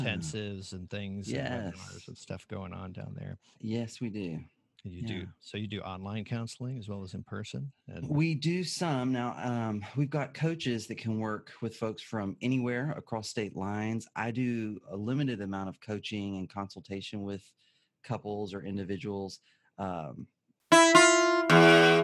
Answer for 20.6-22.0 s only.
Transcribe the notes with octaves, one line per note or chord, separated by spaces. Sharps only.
E4
F4
E2